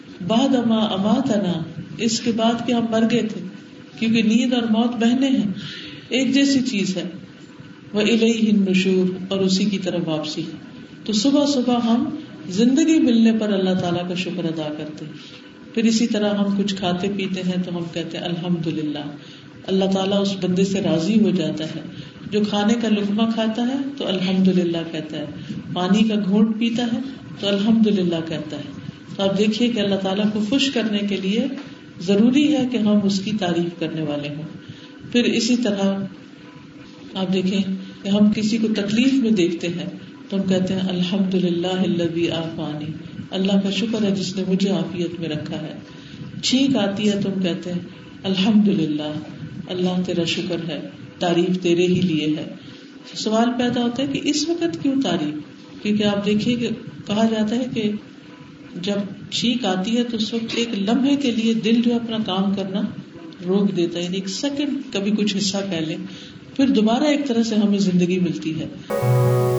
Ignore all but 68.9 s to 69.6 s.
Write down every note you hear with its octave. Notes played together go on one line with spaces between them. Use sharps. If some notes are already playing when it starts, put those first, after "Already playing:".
Already playing: G#3 F#4 G#4 B4 C#5
B2
G#3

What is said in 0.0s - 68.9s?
بعد اما اماتنا۔ اس کے بعد کہ ہم مر گئے تھے، کیونکہ نیند اور موت بہنے ہیں۔ ایک جیسی چیز ہے۔ وہ الہی نشور اور اسی کی طرف واپسی۔ تو صبح صبح ہم زندگی ملنے پر اللہ تعالیٰ کا شکر ادا کرتے ہیں۔ پھر اسی طرح ہم کچھ کھاتے پیتے ہیں تو ہم کہتے ہیں الحمد للہ اللہ تعالیٰ اس بندے سے راضی ہو جاتا ہے۔ جو کھانے کا لقمہ کھاتا ہے تو الحمد للہ کہتا ہے۔ پانی کا گھونٹ پیتا ہے تو الحمد للہ کہتا ہے۔ تو آپ دیکھیے کہ اللہ تعالیٰ کو خوش کرنے کے لیے ضروری ہے کہ ہم اس کی تعریف کرنے والے ہوں۔ پھر اسی طرح آپ دیکھیں کہ ہم کسی کو تکلیف میں دیکھتے ہیں۔ تو ہم کہتے ہیں الحمد للہ آفانی۔ اللہ کا شکر ہے جس نے مجھے آفیت میں رکھا ہے۔ چھینک آتی ہے تو ہم کہتے ہیں الحمد للہ اللہ تیرا شکر ہے، تعریف تیرے ہی لیے ہے۔ سوال پیدا ہوتا ہے کہ اس وقت کیوں تعریف؟ کیونکہ آپ دیکھیے کہ کہا جاتا ہے کہ جب چھینک آتی ہے تو اس وقت ایک لمحے کے لیے دل جو اپنا کام کرنا روک دیتا ہے یعنی ایک سیکنڈ کبھی کچھ حصہ پہلے۔ پھر دوبارہ ایک طرح سے ہمیں زندگی ملتی ہے۔